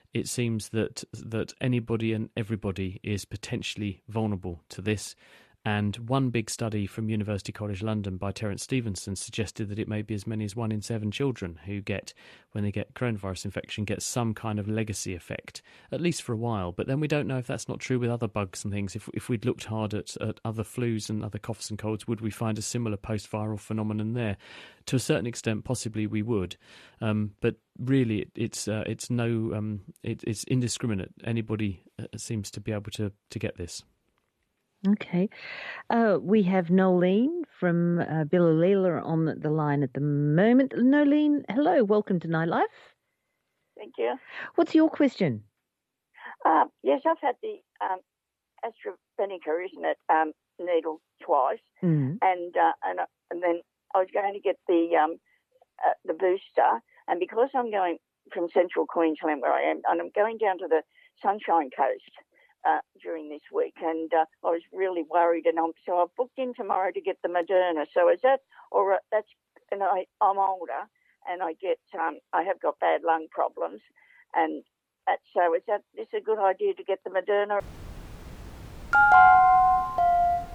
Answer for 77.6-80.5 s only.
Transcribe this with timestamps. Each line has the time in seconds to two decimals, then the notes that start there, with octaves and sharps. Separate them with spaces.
78.93 G#5 F6
79.12 F#5 C6
79.98 F5